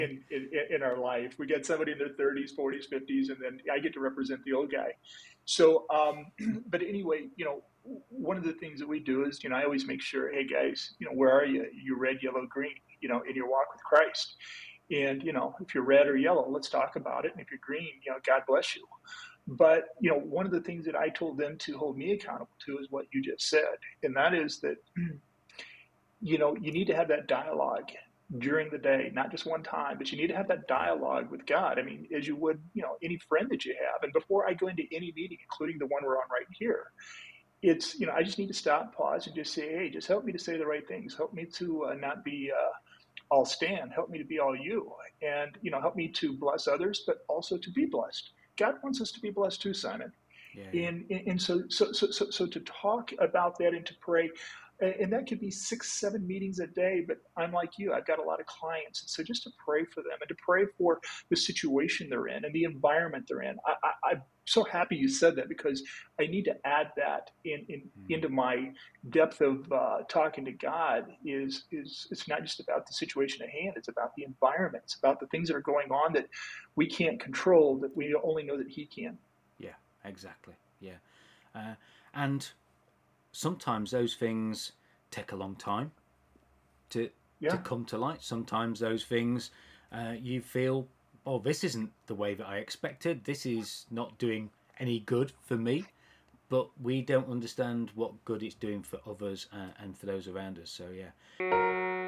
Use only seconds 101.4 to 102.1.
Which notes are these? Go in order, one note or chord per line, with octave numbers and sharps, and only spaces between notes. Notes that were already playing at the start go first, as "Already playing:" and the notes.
Already playing: F#3
A#4